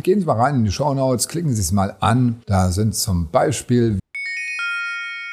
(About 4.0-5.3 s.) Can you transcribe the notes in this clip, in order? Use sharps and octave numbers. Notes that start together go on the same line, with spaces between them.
C#7
A#6
D#7
D#7
F6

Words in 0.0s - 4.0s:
Gehen Sie mal rein in die Show Notes, klicken Sie es mal an. Da sind zum Beispiel,